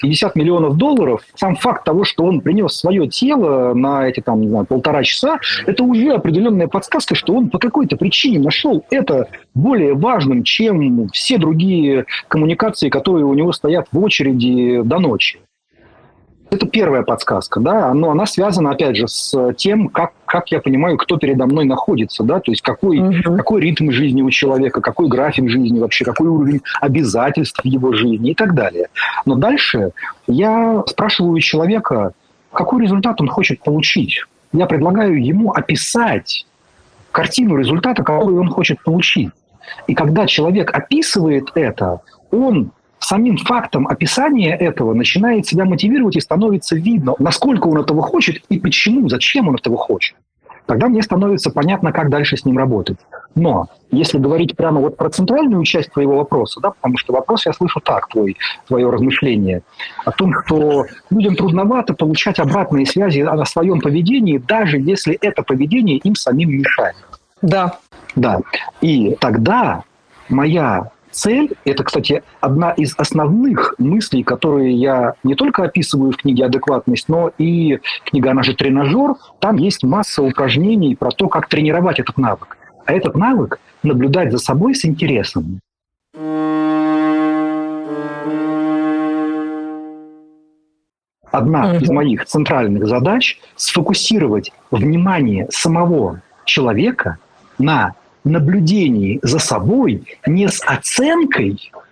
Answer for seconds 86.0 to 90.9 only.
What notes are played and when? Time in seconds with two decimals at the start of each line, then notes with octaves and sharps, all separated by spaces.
86.19 D#3
87.87 D3
88.28 D#3